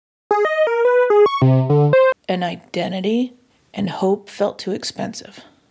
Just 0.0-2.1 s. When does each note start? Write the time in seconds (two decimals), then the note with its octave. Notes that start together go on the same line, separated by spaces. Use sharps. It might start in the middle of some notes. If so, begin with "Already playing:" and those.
0.31 G#4
0.45 D#5
0.67 A#4
0.85 B4
1.10 G#4
1.26 C#6
1.42 C3
1.70 D3
1.93 C5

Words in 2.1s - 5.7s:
an identity and hope felt too expensive.